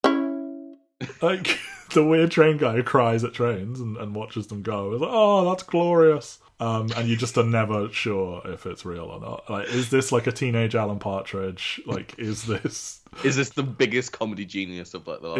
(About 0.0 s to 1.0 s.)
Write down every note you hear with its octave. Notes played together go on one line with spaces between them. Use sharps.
C#4 E4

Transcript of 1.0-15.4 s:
Like the weird train guy who cries at trains and, and watches them go. It's like, oh, that's glorious. Um, and you just are never sure if it's real or not. Like, is this like a teenage Alan Partridge? Like, is this Is this the biggest comedy genius of like the last?